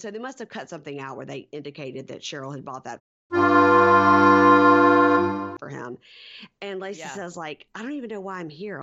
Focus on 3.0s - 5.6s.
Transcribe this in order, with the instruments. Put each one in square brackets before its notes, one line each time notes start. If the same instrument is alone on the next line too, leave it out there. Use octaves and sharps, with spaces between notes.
[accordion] G2 F4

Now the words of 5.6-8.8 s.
for him. And Lacey Yeah. says, like, I don't even know why I'm here.